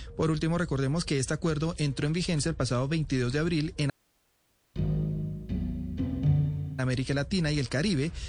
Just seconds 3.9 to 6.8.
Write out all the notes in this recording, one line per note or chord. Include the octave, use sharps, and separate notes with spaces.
G#1 F#2 D#3
G#1 E2 F#3
F#1 B1 E3 C4
F#2 D3